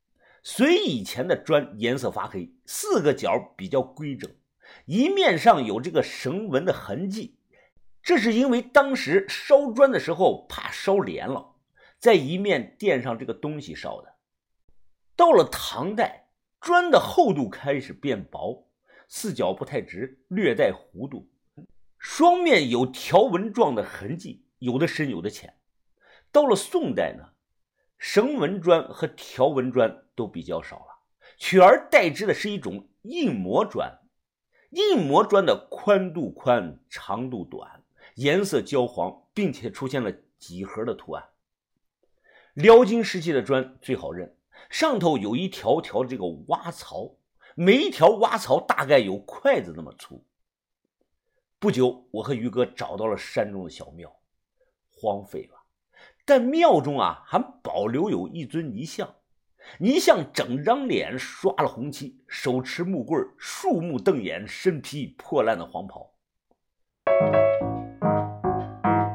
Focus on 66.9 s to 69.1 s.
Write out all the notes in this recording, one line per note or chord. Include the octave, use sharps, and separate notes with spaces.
C#5 E5
G#2 D#3 G#3
C#5 E5
A1
G#2 D#3 G#3
G#1
G#2 E3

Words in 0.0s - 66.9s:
隋以前的砖颜色发黑，四个角比较规整，一面上有这个绳纹的痕迹，这是因为当时烧砖的时候怕烧连了，在一面垫上这个东西烧的。到了唐代，砖的厚度开始变薄，四角不太直，略带弧度，双面有条纹状的痕迹，有的深，有的浅。到了宋代呢，绳纹砖和条纹砖都比较少了，取而代之的是一种硬模砖。硬模砖的宽度宽，长度短，颜色焦黄，并且出现了几何的图案。辽金时期的砖最好认，上头有一条条这个挖槽，每一条挖槽大概有筷子那么粗。不久，我和于哥找到了山中的小庙，荒废了，但庙中啊还保留有一尊泥像。泥像整张脸刷了红漆，手持木棍，竖目瞪眼，身披破烂的黄袍。